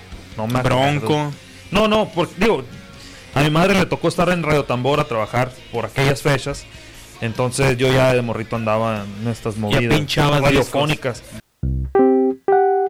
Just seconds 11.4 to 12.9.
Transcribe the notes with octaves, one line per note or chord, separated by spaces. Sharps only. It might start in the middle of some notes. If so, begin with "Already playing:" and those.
C2
C4 G4
G4 F#5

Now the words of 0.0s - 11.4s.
No me acuerdo. Bronco. No, no, porque digo, a mi madre le tocó estar en Radio Tambor a trabajar por aquellas fechas. Entonces yo ya de morrito andaba en estas movidas radiofónicas.